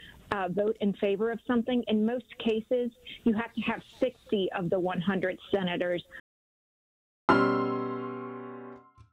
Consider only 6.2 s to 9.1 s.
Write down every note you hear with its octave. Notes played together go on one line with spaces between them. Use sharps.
B2 G3 C#4 C6 E6 F6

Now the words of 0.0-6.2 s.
uh, vote in favor of something. In most cases, you have to have 60 of the 100 senators